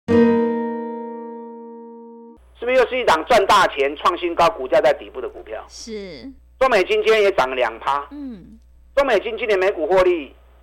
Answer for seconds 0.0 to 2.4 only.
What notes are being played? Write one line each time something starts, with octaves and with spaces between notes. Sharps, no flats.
A#3 D#4 B4